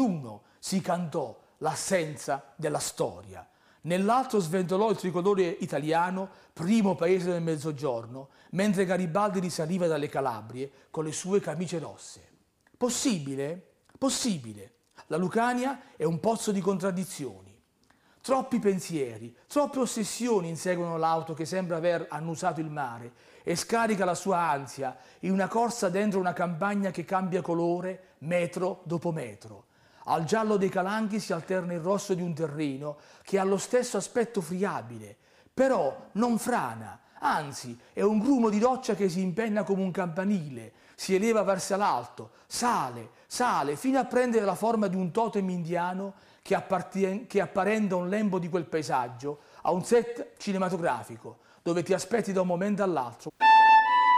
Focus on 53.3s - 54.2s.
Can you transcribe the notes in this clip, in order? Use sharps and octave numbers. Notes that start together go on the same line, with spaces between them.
A5
B5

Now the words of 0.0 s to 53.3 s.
uno si cantò l'assenza della storia, nell'altro sventolò il tricolore italiano, primo paese del Mezzogiorno, mentre Garibaldi risaliva dalle Calabrie con le sue camicie rosse. Possibile? Possibile. La Lucania è un pozzo di contraddizioni. Troppi pensieri, troppe ossessioni inseguono l'auto che sembra aver annusato il mare e scarica la sua ansia in una corsa dentro una campagna che cambia colore metro dopo metro. Al giallo dei calanchi si alterna il rosso di un terreno che ha lo stesso aspetto friabile, però non frana, anzi è un grumo di roccia che si impenna come un campanile, si eleva verso l'alto, sale, sale, fino a prendere la forma di un totem indiano che, appartien- che apparenta un lembo di quel paesaggio a un set cinematografico, dove ti aspetti da un momento all'altro